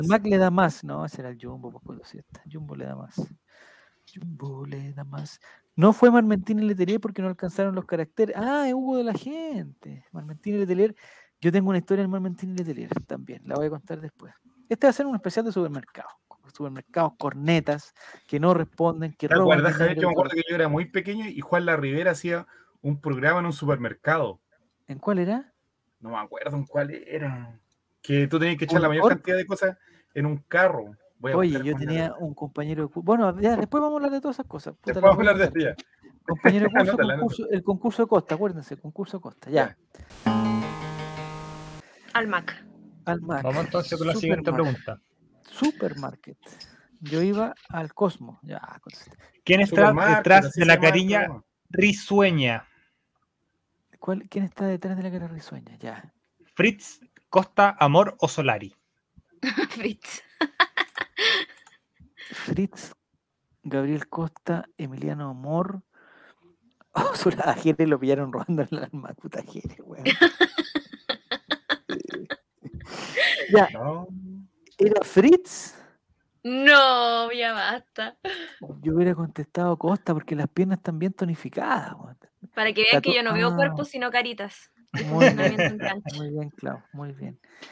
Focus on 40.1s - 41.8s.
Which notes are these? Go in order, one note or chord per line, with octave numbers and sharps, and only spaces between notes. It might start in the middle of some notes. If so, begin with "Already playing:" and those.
A2 G#3
G#3
D#3
D#3
D#3
D#3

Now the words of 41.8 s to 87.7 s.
Al Mac. Al Mac. Vamos entonces con la siguiente pregunta. Supermarket. Yo iba al Cosmo. Ya, ¿Quién está detrás de la cariña risueña? ¿Cuál, ¿Quién está detrás de la cara risueña? Ya. Fritz, Costa, Amor o Solari. Fritz. Fritz, Gabriel Costa, Emiliano Amor. Oh, Jere lo pillaron robando el alma, puta Jere, weón. ya. ¿Era Fritz? No, ya basta. Yo hubiera contestado Costa porque las piernas están bien tonificadas. Weón. Para que vean que yo no veo ah. cuerpos, sino caritas. Muy bien, muy bien, Clau, muy bien.